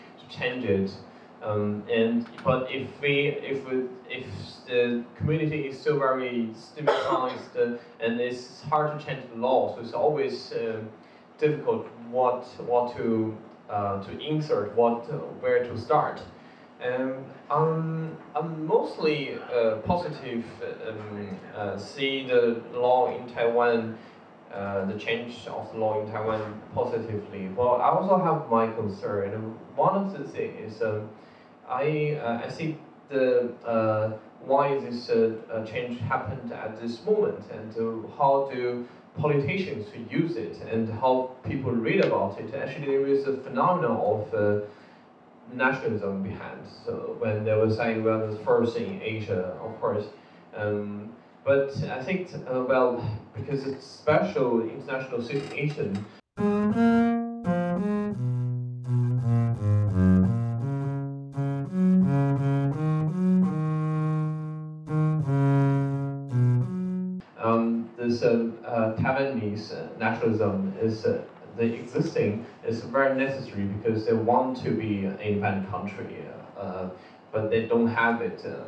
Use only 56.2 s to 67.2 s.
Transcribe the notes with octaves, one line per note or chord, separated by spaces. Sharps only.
G#3
A#3
F3
G#3
B2
B2
A#2
G#2
F#2
A#2
C#3
C#3
F#3
C#3
C#3
D#3
F#3
D#3
D#3
C#3
B2
F#3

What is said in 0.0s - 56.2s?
to change it. Um, and but if we if we, if the community is still very stigmatized uh, and it's hard to change the law, so it's always uh, difficult what what to uh, to insert, what where to start. Um, I'm, I'm mostly uh, positive. Um, uh, see the law in Taiwan, uh, the change of the law in Taiwan positively. But I also have my concern. One of the things is um, I uh, I see the uh, why this uh, change happened at this moment and how do politicians use it and how people read about it. Actually, there is a phenomenon of nationalism behind. So when they were saying well, the first in Asia, of course. Um, but I think, uh, well, because it's special international situation,